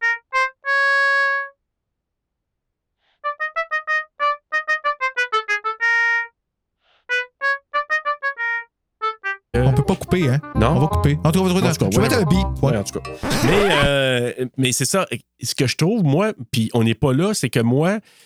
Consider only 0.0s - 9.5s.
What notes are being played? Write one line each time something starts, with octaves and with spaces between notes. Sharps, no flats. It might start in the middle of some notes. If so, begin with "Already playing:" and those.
A#4
C5
C#5
D5
D#5
E5
D#5
D#5
D5
D#5
D#5
D5
C5
B4
A4
G#4
A4
A#4
B4
C#5
D5
D#5
D5
C#5
A#4
A4
G4